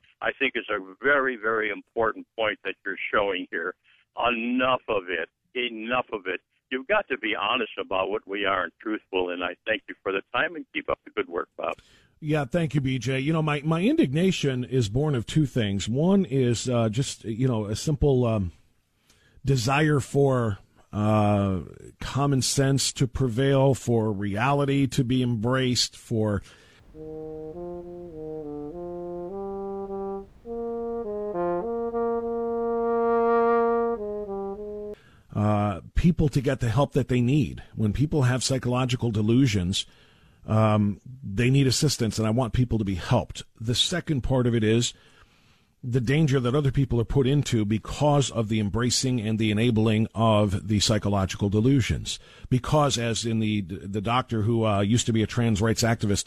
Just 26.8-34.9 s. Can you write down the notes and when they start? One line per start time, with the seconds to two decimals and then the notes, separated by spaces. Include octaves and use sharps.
26.95 D#3
27.54 F3
27.83 F3
28.12 D#3
28.42 D3
28.71 F3
29.30 G3
29.88 G3
30.46 A#3
31.04 G#3
31.34 F3
31.63 A#3
31.92 A#3
32.22 A#3
33.97 G#3
34.26 G3
34.56 G#3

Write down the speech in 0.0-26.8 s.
I think, is a very very important point that you're showing here. Enough of it. Enough of it. you've got to be honest about what we are and truthful. And I thank you for the time and keep up the good work, Bob. Yeah, thank you, BJ. You know, my, my indignation is born of two things. One is uh, just, you know, a simple um, desire for uh, common sense to prevail, for reality to be embraced, for